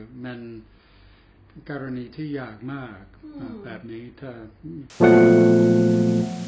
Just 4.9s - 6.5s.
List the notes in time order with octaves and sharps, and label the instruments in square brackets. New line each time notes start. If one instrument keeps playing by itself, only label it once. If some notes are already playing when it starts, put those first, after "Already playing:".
[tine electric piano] A#2 F3 F#3 A3 B3 F#5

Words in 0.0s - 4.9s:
มันกรณีที่ยากมากอืมเอ่อแบบนี้ถ้า